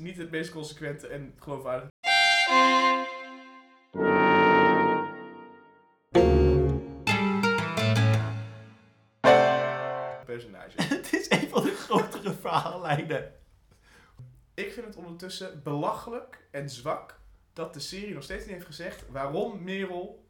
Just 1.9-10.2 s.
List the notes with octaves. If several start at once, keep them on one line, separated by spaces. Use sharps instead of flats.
F5 G5
C4 F4
G1 F#2 D#3 A4 A#4
D2 C#3 F3 A#3 F#4
G3 G#4 A4
A#4
E3
A2 A3
A2 C#4
E2
C3 A3 C5 D5 F#5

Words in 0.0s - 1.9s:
niet het meest consequente en geloofwaardige